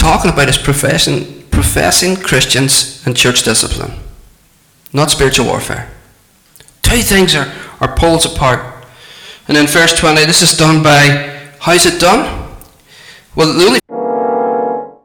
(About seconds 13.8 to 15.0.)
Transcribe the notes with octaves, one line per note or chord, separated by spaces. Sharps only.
D3 E3 G3 A#3 C4 C#4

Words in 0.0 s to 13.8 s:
talking about is professing, professing Christians and church discipline, not spiritual warfare. Two things are, are poles apart. And in verse 20, this is done by, how's it done? Well, the only